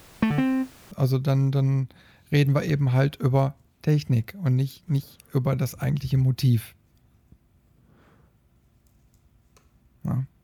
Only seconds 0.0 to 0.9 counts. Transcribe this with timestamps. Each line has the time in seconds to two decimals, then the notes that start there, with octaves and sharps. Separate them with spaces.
0.22 A3
0.30 D3
0.38 C4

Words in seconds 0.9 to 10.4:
Also dann, dann reden wir eben halt über Technik und nicht, nicht über das eigentliche Motiv. Ja.